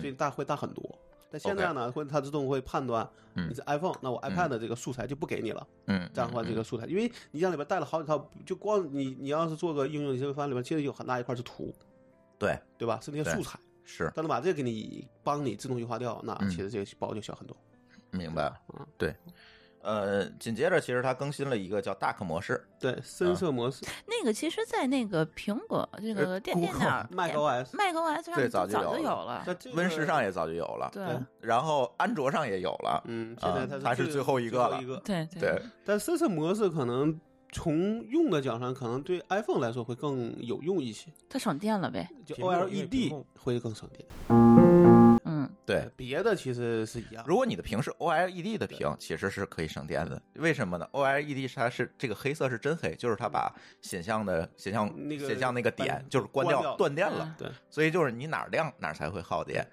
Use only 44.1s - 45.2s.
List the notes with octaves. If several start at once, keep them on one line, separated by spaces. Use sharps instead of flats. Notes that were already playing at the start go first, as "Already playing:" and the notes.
A#2
F3
A#2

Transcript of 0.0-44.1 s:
所以大会大很多。但现在呢，会它自动会判断你是 iPhone，那我 iPad 的这个素材就不给你了。嗯，这样的话，这个素材，因为你像里边带了好几套，就光你你要是做个应用，你会发现里边其实有很大一块是图，对对吧？是那些素材，是。但能把这个给你帮你自动优化掉，那其实这个包就小很多。明白。嗯，对。呃，紧接着其实它更新了一个叫 Dark 模式，对，深色模式。那个其实，在那个苹果这个电电脑 macOS macOS 上早就有了，Win 十上也早就有了，对。然后安卓上也有了，嗯，现在它是最后一个了，对对。但深色模式可能。从用的角上，可能对 iPhone 来说会更有用一些。它省电了呗，就 OLED 会更省电。